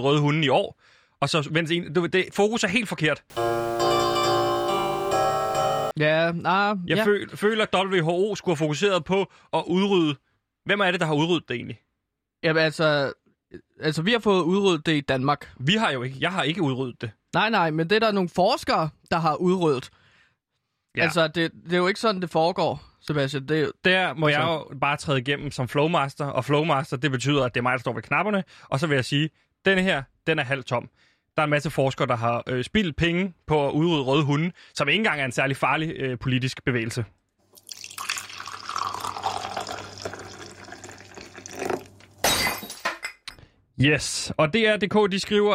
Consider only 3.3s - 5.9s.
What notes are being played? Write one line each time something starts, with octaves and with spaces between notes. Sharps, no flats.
A#2
A#1 C5
D5
C5
D5
A#1 C5
G3
A2 D#5
A1 D#5